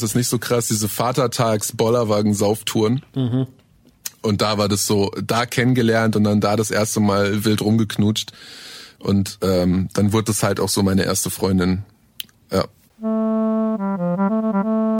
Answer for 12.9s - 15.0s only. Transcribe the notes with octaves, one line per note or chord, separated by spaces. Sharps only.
A3
G3
F3
G3
A3
A3
G3
A3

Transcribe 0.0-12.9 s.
es nicht so krass, diese Vatertags-Bollerwagen-Sauftouren. Mhm. Und da war das so, da kennengelernt und dann da das erste Mal wild rumgeknutscht. Und ähm, dann wurde das halt auch so meine erste Freundin. Ja.